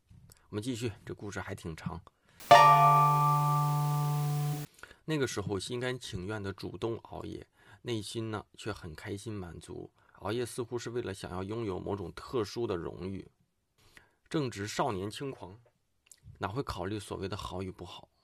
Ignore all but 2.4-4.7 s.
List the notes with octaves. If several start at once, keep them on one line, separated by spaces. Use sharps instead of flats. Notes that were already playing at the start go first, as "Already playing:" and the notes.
D3 G4 D5 F5 A5 A#5 D6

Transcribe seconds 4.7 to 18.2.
那个时候心甘情愿的主动熬夜，内心呢却很开心满足。熬夜似乎是为了想要拥有某种特殊的荣誉。正值少年轻狂，哪会考虑所谓的好与不好？